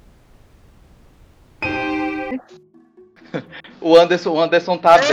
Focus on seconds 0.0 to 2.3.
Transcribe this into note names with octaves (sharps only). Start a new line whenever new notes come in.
D#4 G4 C5 D#7